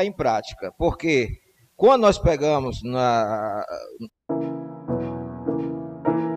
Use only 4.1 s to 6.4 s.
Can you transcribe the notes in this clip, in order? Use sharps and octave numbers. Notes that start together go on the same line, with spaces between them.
C#3 E3 A#3 E4 A#4
E2 B2 F#3 B3 E4
C#3 E3 A#3 E4
E3 A#3 E4 A#4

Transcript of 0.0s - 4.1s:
em prática, porque quando nós pegamos na